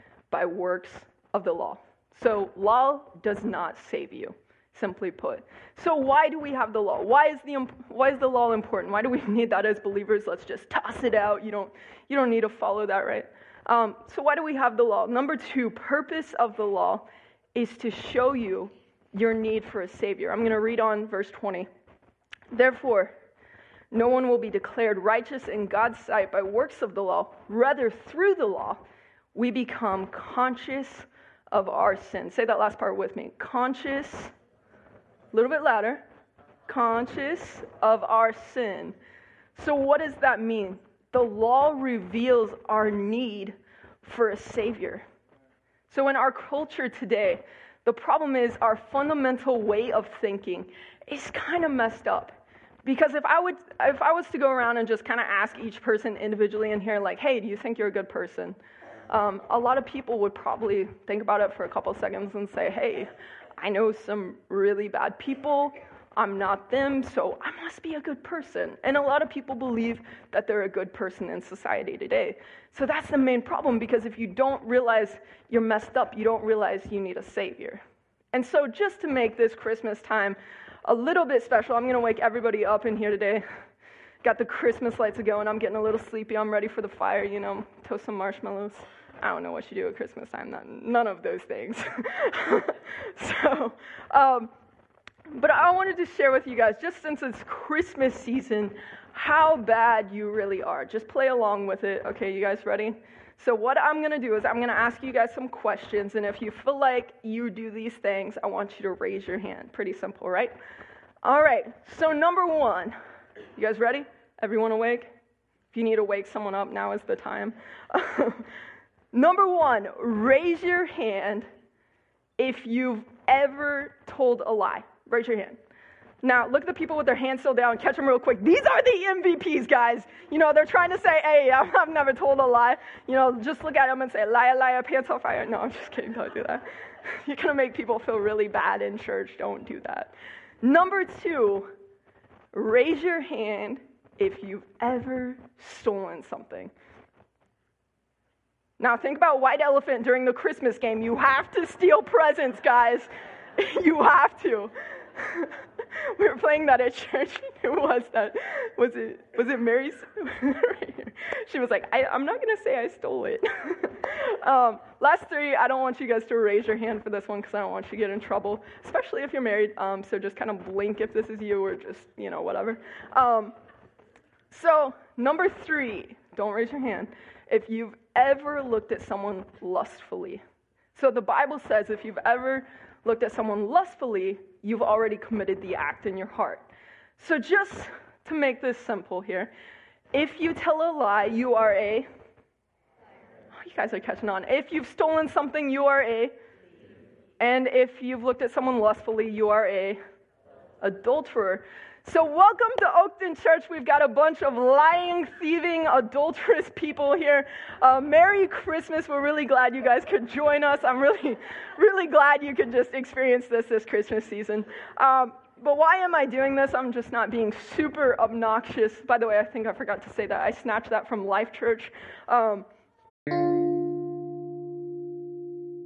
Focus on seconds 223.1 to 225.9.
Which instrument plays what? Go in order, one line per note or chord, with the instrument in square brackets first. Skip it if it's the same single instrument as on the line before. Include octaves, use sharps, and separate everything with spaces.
[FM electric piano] D3 F4